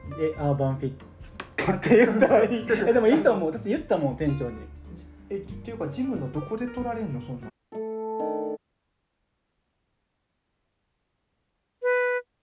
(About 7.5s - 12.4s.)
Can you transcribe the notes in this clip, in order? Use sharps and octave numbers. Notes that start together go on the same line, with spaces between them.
A3 A4
D#3 D4
B4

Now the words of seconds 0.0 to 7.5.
えアーバンフィットって言ったらいい。えでもいいと思う。だって言ったもん店長に。えっていうかジムのどこで取られんのそんなん？